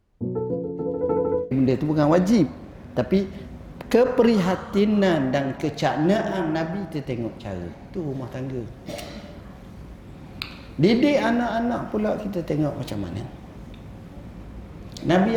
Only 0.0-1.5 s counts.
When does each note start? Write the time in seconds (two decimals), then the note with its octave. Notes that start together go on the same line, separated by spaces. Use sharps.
0.21 B2 F#3
0.35 A4
0.50 C#3 F3 B4
0.64 A4
0.79 C#3 F3 A4
0.86 B4
0.94 A4
1.01 B4
1.08 C#3 F3 A4
1.16 B4
1.25 A4
1.32 B4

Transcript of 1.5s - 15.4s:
benda tu bukan wajib. Tapi keprihatinan dan kecaknaan Nabi kita tengok cara. Tu rumah tangga. Didik anak-anak pula kita tengok macam mana. Nabi